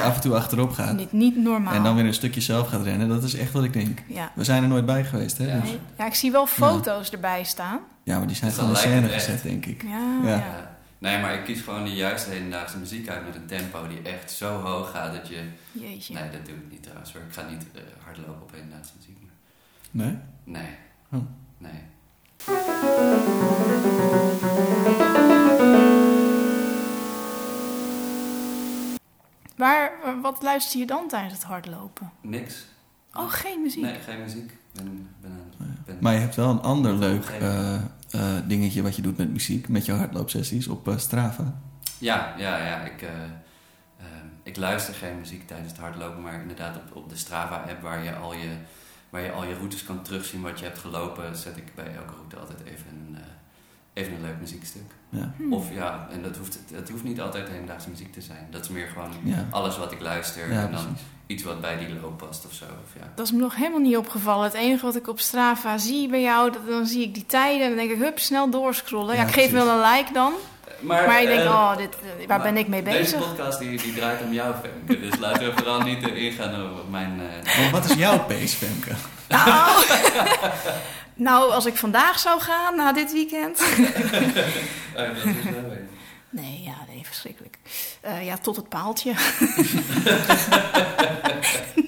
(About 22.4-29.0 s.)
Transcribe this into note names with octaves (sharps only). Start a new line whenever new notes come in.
G4
F#4
E4
C#4
B3
A3
G3
F#3
G3
A3
B3
G3
F#3
F#3
F#3
G3
A3
A3
E4
D4
E4
C#4
B3
A3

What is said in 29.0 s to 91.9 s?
Waar, wat luister je dan tijdens het hardlopen? Niks. Oh, geen muziek. Nee, geen muziek. Ben, ben, een- ben, Maar je hebt wel een ander leuk eh, eh, dingetje wat je doet met muziek. Met je hardloopsessies op eh, Strava. Ja, ja, ja. Ik, eh, ik luister geen muziek tijdens het hardlopen, maar inderdaad op, op de Strava-app waar je, al je, waar je al je routes kan terugzien wat je hebt gelopen, zet ik bij elke route altijd even een, eh, even een leuk muziekstuk. Ja. Hm. Of ja, en dat hoeft, dat hoeft niet altijd hedendaagse muziek te zijn. Dat is meer gewoon Ja, alles wat ik luister ja en dan precies. iets wat bij die loop past of zo. Of ja. Dat is me nog helemaal niet opgevallen. Het enige wat ik op Strava zie bij jou, dat, dan zie ik die tijden en dan denk ik, hup, snel doorscrollen. Ja, Ja, ik geef precies. wel een like dan. Maar ik denk, eh, oh, dit, eh, waar maar ben ik mee Deze bezig? podcast die, die draait om jou, Femke. Dus laten we vooral niet eh, ingaan op mijn... eh, Maar wat is jouw pace, Femke? Nou, nou, als ik vandaag zou gaan, na dit weekend. dat is wel weer. Nee, ja, nee, verschrikkelijk. Eh, ja, tot het paaltje.